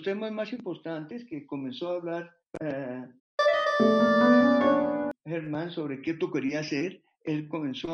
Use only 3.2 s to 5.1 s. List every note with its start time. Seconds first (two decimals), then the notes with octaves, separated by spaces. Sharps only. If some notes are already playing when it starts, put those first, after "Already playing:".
3.39 D5
3.48 E5
3.53 D#5
3.66 D5
3.80 A3
4.00 A#3
4.21 B3
4.40 C#4
4.60 D4 C#5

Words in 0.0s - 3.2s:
temas más importantes que comenzó a hablar uh,